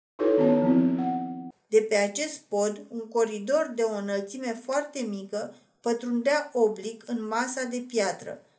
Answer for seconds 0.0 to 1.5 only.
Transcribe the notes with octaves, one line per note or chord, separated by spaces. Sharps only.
D#4 E4 F#4 A4 B4 C#5
D#3 B3 C#4 F#4 C#5 A5
F3 C4 E4
F#5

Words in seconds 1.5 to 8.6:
De pe acest pod, un coridor de o înălțime foarte mică pătrundea oblic în masa de piatră.